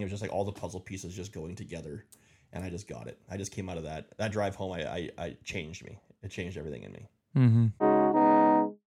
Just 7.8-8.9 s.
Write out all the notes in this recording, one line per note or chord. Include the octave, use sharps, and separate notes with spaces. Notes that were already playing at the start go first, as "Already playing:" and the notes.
Already playing: C#3 G#3 D#4 F#4
C#3 G#3 B3 D#4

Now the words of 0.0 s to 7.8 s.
It was just like all the puzzle pieces just going together, and I just got it. I just came out of that that drive home. I I, I changed me. It changed everything in me. Mm-hmm.